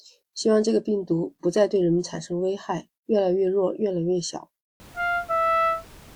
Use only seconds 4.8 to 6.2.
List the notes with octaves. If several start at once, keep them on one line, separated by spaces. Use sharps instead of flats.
F5
E5